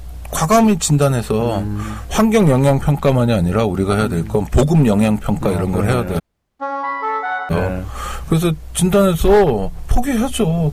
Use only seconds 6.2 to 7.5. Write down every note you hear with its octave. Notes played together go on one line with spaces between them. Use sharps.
C#4
B5
A4
F#5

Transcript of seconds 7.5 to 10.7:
네. 그래서 진단해서 포기하죠.